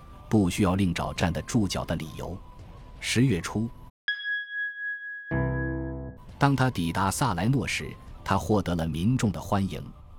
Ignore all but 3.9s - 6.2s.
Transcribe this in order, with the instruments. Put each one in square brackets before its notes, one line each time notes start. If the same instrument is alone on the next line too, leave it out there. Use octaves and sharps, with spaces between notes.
[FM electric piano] G#6
[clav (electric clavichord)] C2 E3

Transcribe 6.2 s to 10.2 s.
当他抵达萨莱诺时，他获得了民众的欢迎。